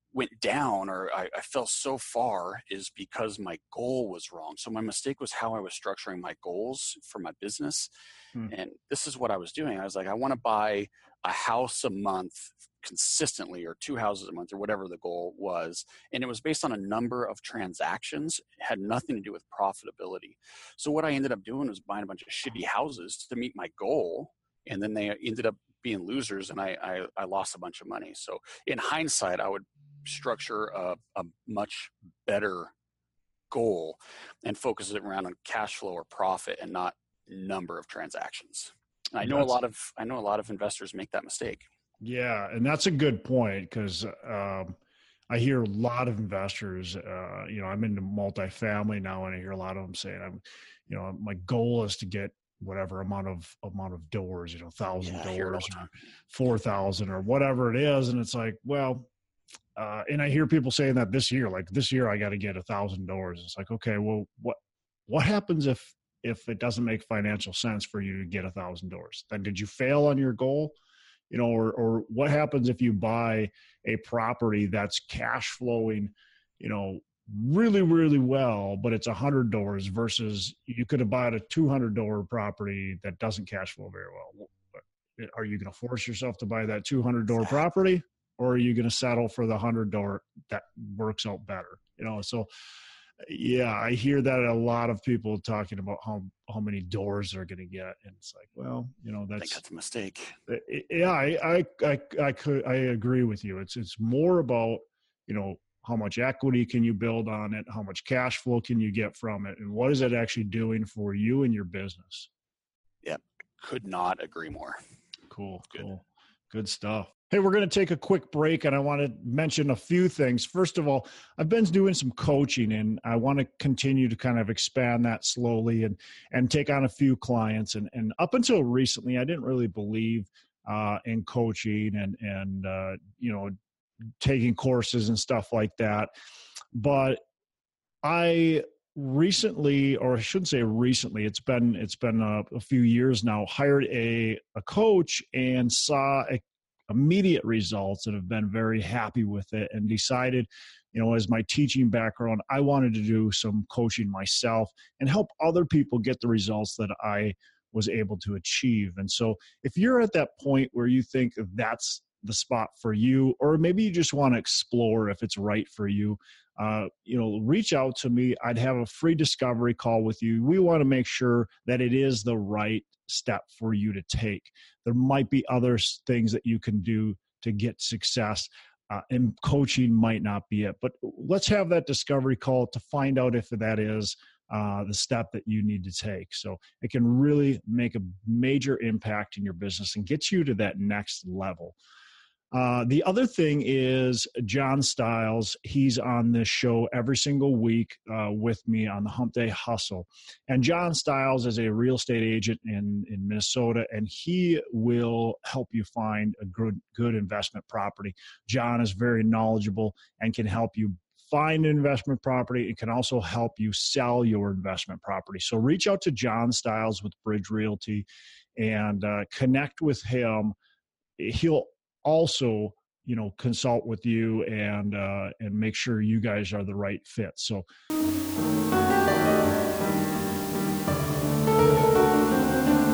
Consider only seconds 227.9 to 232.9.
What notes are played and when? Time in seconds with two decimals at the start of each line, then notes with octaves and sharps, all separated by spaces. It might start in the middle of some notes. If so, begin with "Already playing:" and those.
Already playing: D#4
228.00 F#2
228.36 D#3 F#3 A3
228.72 F#2 F#4
228.90 G4
229.07 D#3 F#3 A3 D5
229.25 D#5
229.44 G2
229.80 D#3 G3
230.15 G2
230.51 D#3 G3
230.88 D2 D5
231.23 D3 A3
231.47 A4
231.58 D2 A#4
231.70 A#4
231.77 A4
231.95 D3 A3 F#4
232.13 D4
232.31 D#2 C4
232.49 C4
232.66 D3 A3 D4